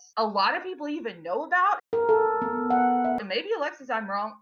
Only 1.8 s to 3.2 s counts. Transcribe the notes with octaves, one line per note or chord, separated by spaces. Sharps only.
A#4
A4
B3
F#5
E5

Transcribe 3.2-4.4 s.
And maybe Alexis, I'm wrong.